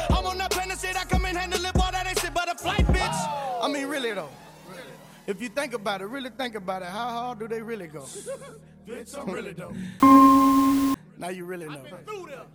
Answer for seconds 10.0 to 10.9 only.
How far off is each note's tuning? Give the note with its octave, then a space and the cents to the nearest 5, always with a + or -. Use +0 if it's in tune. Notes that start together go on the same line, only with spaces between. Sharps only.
C#4 -20 C6 +20